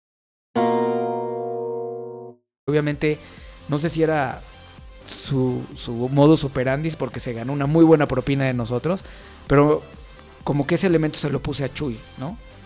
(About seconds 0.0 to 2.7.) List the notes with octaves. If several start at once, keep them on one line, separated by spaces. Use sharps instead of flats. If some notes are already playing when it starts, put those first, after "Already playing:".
B2 A#3 F4 A#4